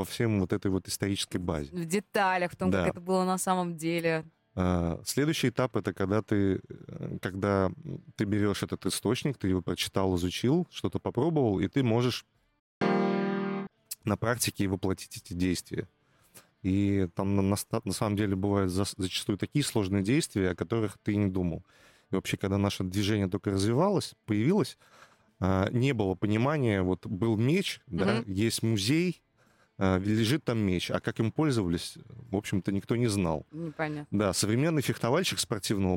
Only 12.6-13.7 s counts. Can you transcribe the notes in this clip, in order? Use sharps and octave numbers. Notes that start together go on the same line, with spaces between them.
D#3 F3 G3 A#3